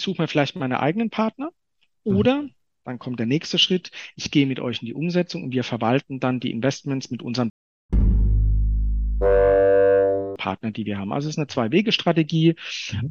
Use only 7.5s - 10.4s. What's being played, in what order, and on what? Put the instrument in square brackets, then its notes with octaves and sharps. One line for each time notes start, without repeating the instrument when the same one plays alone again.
[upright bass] G#1
[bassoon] G2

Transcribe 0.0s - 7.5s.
suche mir vielleicht meine eigenen Partner. Mhm. Oder dann kommt der nächste Schritt. Ich gehe mit euch in die Umsetzung und wir verwalten dann die Investments mit unseren